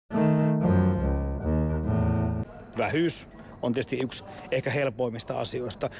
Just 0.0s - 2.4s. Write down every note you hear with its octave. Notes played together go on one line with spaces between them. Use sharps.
D#3 A3
F#2 F3
C#2
D#2
E2 A2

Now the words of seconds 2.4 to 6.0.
vähyys on tietysti yksi ehkä helpoimmista asioista.